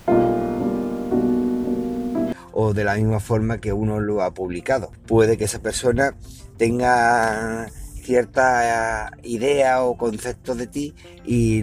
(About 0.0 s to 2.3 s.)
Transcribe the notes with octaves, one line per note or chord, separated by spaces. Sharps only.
B1 B2 G3 A#3 F4
B1 B2 G3 A#3
B1 B2 G3 A#3 F#4
B1 B2 G3 A#3
B2 G3 A#3 E4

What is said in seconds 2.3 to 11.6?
o de la misma forma que uno lo ha publicado. Puede que esa persona tenga cierta idea o concepto de ti y